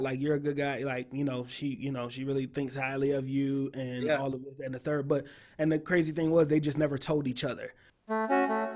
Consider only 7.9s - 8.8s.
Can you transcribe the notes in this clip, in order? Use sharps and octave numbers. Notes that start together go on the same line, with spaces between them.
A3
C#4 F#4
A3